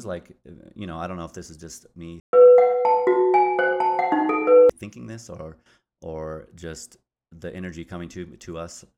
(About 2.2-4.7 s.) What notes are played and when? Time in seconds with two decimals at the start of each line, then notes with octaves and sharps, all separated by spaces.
2.33 B4
2.58 F#5
2.85 A5
3.07 F#4
3.34 G#5
3.59 C5
3.80 A5
3.99 F#5
4.12 D#4
4.29 A4
4.47 B4